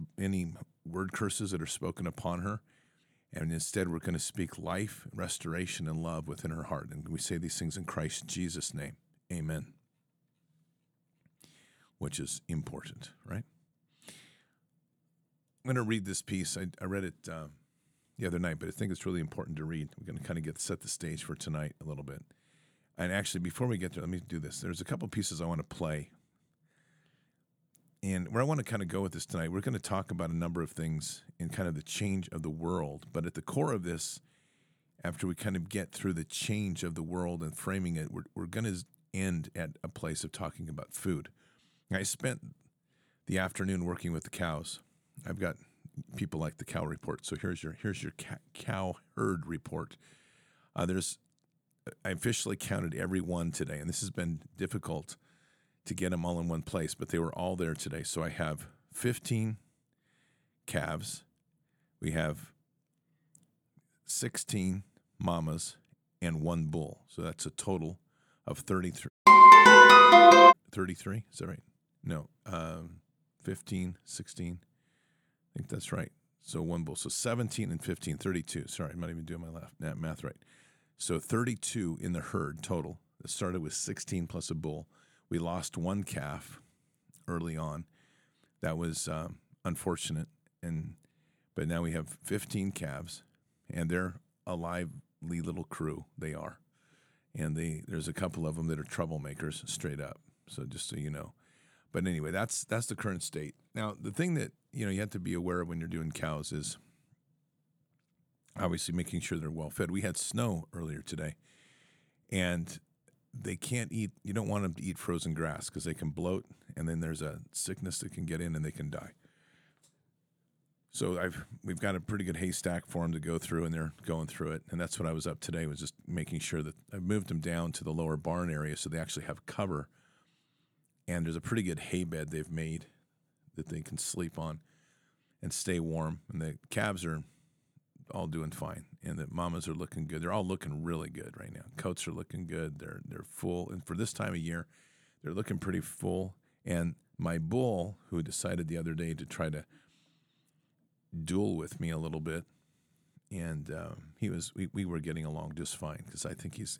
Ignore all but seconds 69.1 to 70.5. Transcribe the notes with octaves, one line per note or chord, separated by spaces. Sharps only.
C6
A4
B4
D#6
F4
C5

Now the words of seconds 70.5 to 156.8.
33. Is that right? No, um, 15, 16. I think that's right. So one bull. So 17 and 15, 32. Sorry, I'm not even doing my math right. So 32 in the herd total. It started with 16 plus a bull. We lost one calf early on. That was um, unfortunate, and but now we have 15 calves, and they're a lively little crew. They are, and they there's a couple of them that are troublemakers, straight up. So just so you know, but anyway, that's that's the current state. Now the thing that you know you have to be aware of when you're doing cows is obviously making sure they're well fed. We had snow earlier today, and they can't eat. You don't want them to eat frozen grass because they can bloat, and then there's a sickness that can get in and they can die. So I've we've got a pretty good haystack for them to go through, and they're going through it. And that's what I was up today was just making sure that I moved them down to the lower barn area so they actually have cover. And there's a pretty good hay bed they've made that they can sleep on. and stay warm. And the calves are all doing fine, and the mamas are looking good. They're all looking really good right now. Coats are looking good. They're they're full, and for this time of year, they're looking pretty full. And my bull, who decided the other day to try to duel with me a little bit, and um, he was we, we were getting along just fine because I think he's